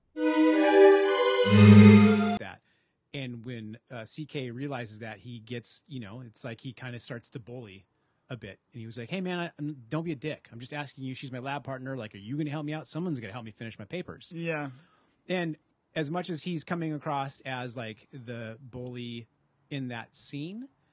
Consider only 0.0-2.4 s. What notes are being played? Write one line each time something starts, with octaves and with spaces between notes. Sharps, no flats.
D#4 B4
G4 D5 G#5
B4 C6 F#6
G#2 G3 G#3 A4 D#6 C7
F5